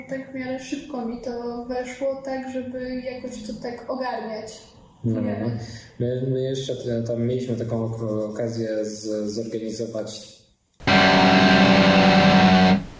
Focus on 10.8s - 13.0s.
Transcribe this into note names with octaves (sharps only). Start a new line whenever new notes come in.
F#2 G3